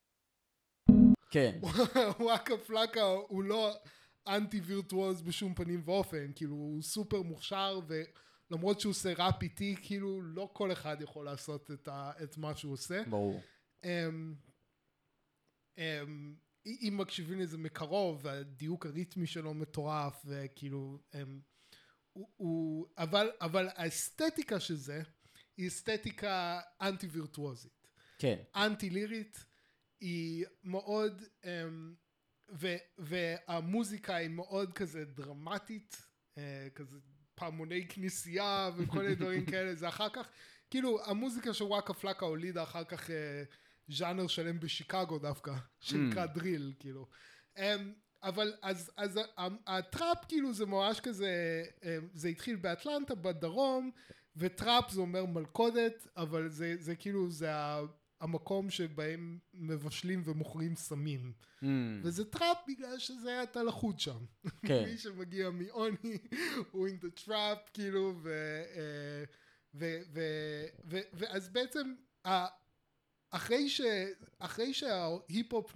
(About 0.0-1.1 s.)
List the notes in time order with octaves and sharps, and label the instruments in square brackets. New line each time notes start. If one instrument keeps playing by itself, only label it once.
[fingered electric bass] G#3 B3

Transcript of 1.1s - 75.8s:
כן, וואקה פלאקה הוא לא אנטי וירטואוז בשום פנים ואופן, כאילו הוא סופר מוכשר ולמרות שהוא עושה ראפ איטי, כאילו לא כל אחד יכול לעשות את, ה, את מה שהוא עושה. ברור. אמ, אמ, אם מקשיבים לזה מקרוב, והדיוק הריתמי שלו מטורף, וכאילו, אמ, הוא, הוא, אבל, אבל האסתטיקה של זה, היא אסתטיקה אנטי וירטואוזית. כן, אנטי לירית, היא מאוד, אמ, ו, והמוזיקה היא מאוד כזה דרמטית, אה, כזה פעמוני כנסייה וכל מיני דברים כאלה, זה אחר כך, כאילו המוזיקה של וואקה פלאקה הולידה אחר כך אה, ז'אנר שלם בשיקגו דווקא, שנקרא דריל, כאילו. אמ, אבל אז, אז הטראפ כאילו זה ממש כזה, אמ, זה התחיל באטלנטה בדרום, וטראפ זה אומר מלכודת, אבל זה, זה כאילו, זה המקום שבהם מבשלים ומוכרים סמים. Mm, וזה טראפ בגלל שזה היה trapped שם. כן. מי שמגיע מעוני הוא in the trap, כאילו, ו... אה, ו... ו... ו... ואז בעצם. אחרי, ש, אחרי שההיפ-הופ